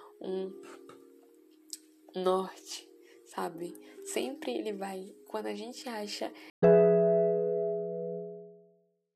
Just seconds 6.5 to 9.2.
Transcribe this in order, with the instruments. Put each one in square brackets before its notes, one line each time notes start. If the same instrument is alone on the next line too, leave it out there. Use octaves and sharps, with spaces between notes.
[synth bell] F3 G#4 B4 E5